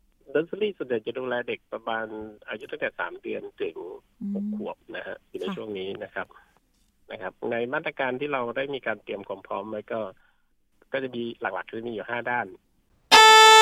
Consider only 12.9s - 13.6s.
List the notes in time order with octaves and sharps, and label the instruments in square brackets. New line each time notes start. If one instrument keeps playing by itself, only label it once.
[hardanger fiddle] A4